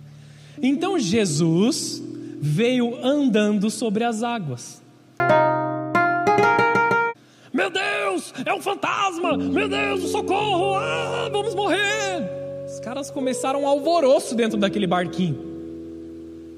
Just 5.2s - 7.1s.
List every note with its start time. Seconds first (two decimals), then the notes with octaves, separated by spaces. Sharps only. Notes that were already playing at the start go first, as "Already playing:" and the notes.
Already playing: C3 F4
5.29 D#4
5.95 F4
6.27 G#4
6.38 G#4 A#4
6.59 A#4
6.75 A#4
6.91 A#4